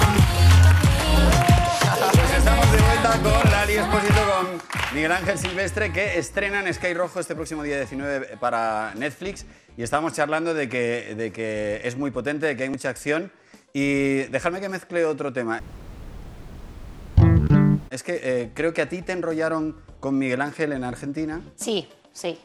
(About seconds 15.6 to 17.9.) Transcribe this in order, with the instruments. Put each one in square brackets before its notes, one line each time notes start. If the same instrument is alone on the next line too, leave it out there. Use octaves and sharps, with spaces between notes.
[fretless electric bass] F2 A2 E3
D2
D3 D#3 G3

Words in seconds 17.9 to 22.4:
Es que eh, creo que a ti te enrollaron con Miguel Ángel en Argentina Sí, sí.